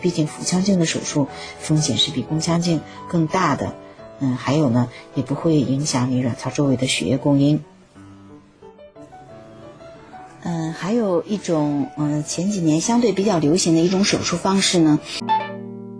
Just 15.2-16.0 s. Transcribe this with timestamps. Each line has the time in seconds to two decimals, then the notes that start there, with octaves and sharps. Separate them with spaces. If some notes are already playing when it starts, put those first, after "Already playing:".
Already playing: A#2 G3 A#3
15.29 A5
15.40 D5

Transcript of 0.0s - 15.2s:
毕竟腹腔镜的手术风险是比宫腔镜更大的。嗯，还有呢，也不会影响你卵巢周围的血液供应。嗯，还有一种，嗯，前几年相对比较流行的一种手术方式呢，